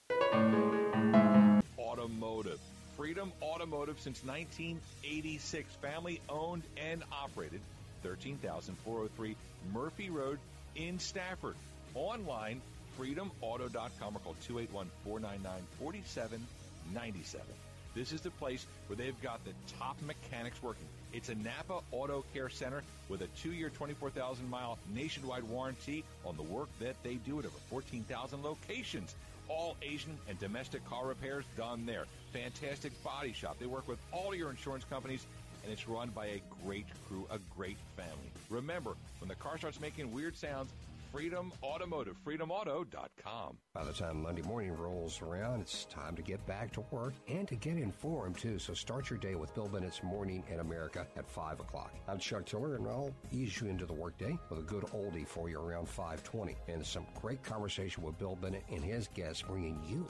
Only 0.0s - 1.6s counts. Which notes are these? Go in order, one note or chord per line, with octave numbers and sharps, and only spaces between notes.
B4
C#5
A2 D5
G#3
G#3
A2
G#2 E5
G#2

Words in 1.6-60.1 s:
Automotive. Freedom Automotive since 1986, family owned and operated. 13403 Murphy Road in Stafford. Online, freedomauto.com or call 281 499 4797. This is the place where they've got the top mechanics working. It's a Napa Auto Care Center with a two year, 24,000 mile nationwide warranty on the work that they do at over 14,000 locations. All Asian and domestic car repairs done there. Fantastic body shop. They work with all your insurance companies and it's run by a great crew, a great family. Remember, when the car starts making weird sounds, Freedom Automotive, freedomauto.com. By the time Monday morning rolls around, it's time to get back to work and to get informed too. So start your day with Bill Bennett's Morning in America at 5 o'clock. I'm Chuck Tiller and I'll ease you into the workday with a good oldie for you around 520 and some great conversation with Bill Bennett and his guests bringing you